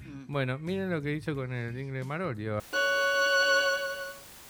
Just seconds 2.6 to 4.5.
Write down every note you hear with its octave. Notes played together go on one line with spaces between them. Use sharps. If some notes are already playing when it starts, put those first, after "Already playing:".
C#5 F#6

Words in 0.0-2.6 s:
Mm. Bueno, miren lo que hizo con el jingle de Marolio.